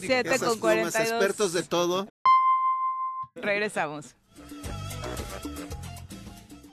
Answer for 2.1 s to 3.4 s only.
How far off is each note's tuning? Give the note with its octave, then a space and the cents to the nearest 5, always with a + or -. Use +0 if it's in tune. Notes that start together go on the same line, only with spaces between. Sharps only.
C6 -5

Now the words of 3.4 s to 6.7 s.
Regresamos. Música